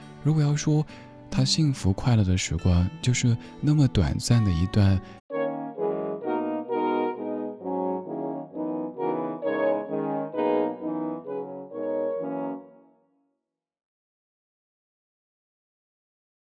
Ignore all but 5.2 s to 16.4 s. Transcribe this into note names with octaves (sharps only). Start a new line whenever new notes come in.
D#3 A#3 C#4 A#4 C#5
F#2 E3 G#3 G#4 B4
B2 A#3 D#4 F#4 A#4
B2 G#3 B3 D#4 F#4 A#4
B2 G#3 B3 D#4
G#2 F#3 C#4
D#3 F#3 A#3 C#4 E4 G#4
F#2 E3 B3 D#4
C#3 E3 B3 D#4 F#4 A#4
E2 C#3 G#3 D#4 A#4 C#5
D#3 G#3 C#4
B2 F#3 A#3 D#4 G#4 B4
F#2 E3 B3 D#4
C#3 F#3 C#4 G#4 B4
B2 G#3 D#4 A#4 C#5
F#2 E3 A#3 C#4